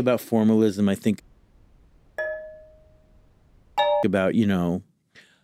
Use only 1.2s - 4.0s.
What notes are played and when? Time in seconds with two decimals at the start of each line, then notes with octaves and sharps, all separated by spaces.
2.18 D#5
3.78 D5 G#5 A#5